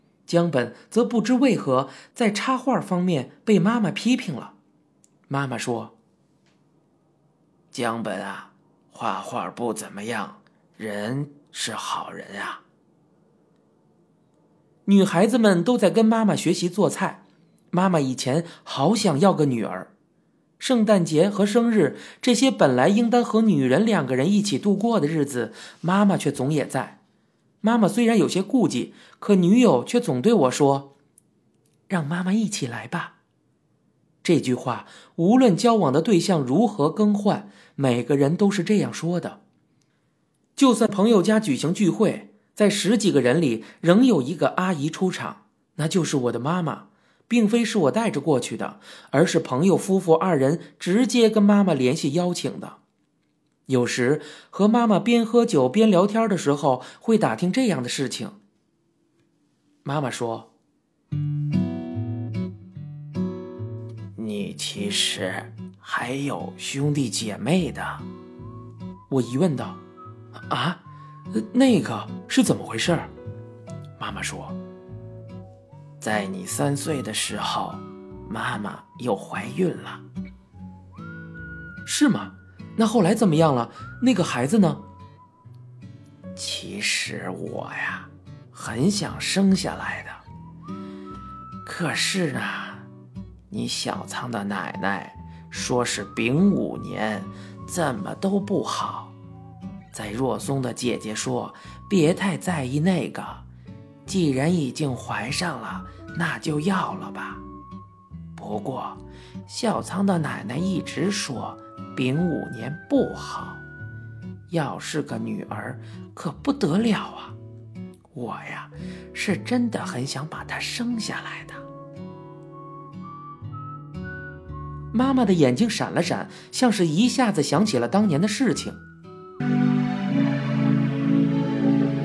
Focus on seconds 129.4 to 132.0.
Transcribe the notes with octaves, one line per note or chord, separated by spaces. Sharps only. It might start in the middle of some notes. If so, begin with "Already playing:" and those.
Already playing: D3 G3 B3 F#5
F#5
C#3 E3 A3 C#4 D5
C#3 E3 A3 C#4 A4
G4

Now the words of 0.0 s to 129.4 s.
江本则不知为何在插画方面被妈妈批评了。妈妈说：“江本啊，画画不怎么样，人是好人啊。”女孩子们都在跟妈妈学习做菜。妈妈以前好想要个女儿，圣诞节和生日这些本来应当和女人两个人一起度过的日子，妈妈却总也在。妈妈虽然有些顾忌，可女友却总对我说：“让妈妈一起来吧。”这句话无论交往的对象如何更换，每个人都是这样说的。就算朋友家举行聚会，在十几个人里仍有一个阿姨出场，那就是我的妈妈，并非是我带着过去的，而是朋友夫妇二人直接跟妈妈联系邀请的。有时和妈妈边喝酒边聊天的时候，会打听这样的事情。妈妈说：“你其实还有兄弟姐妹的。”我疑问道：“啊，那个是怎么回事？”妈妈说：“在你三岁的时候，妈妈又怀孕了。”是吗？那后来怎么样了？那个孩子呢？其实我呀，很想生下来的。可是呢，你小仓的奶奶说是丙午年，怎么都不好。在若松的姐姐说，别太在意那个，既然已经怀上了，那就要了吧。不过，小仓的奶奶一直说。丙午年不好，要是个女儿可不得了啊！我呀，是真的很想把她生下来的。妈妈的眼睛闪了闪，像是一下子想起了当年的事情。